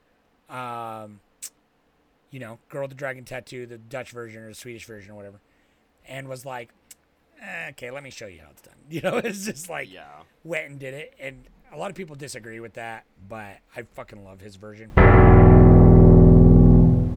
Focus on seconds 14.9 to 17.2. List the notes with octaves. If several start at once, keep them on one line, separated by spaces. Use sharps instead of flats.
E1 E2 G#2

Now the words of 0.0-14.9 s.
um, you know, Girl with the Dragon Tattoo, the Dutch version or the Swedish version or whatever, and was like, eh, "Okay, let me show you how it's done." You know, it's just like Yeah. went and did it. And a lot of people disagree with that, but I fucking love his version.